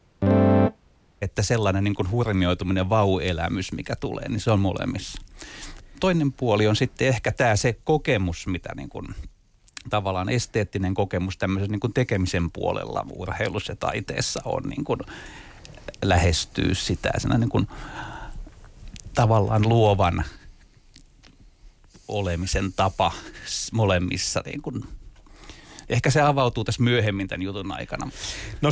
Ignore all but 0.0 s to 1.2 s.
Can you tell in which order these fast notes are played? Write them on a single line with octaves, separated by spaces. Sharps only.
G2 C4 A3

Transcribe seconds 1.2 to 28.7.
että sellainen niin kuin hurmioituminen vau-elämys, mikä tulee, niin se on molemmissa. Toinen puoli on sitten ehkä tämä se kokemus, mitä niin kuin, tavallaan esteettinen kokemus tämmöisen niin kuin tekemisen puolella urheilussa ja taiteessa on niin kuin lähestyy sitä sen niin kuin tavallaan luovan olemisen tapa molemmissa niin kuin, Ehkä se avautuu tässä myöhemmin tämän jutun aikana. No